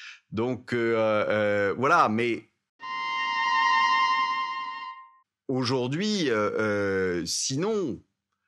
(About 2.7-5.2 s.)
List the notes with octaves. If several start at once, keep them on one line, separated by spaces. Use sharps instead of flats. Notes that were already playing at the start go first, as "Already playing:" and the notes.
A#5 C6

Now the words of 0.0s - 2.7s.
Donc voilà, mais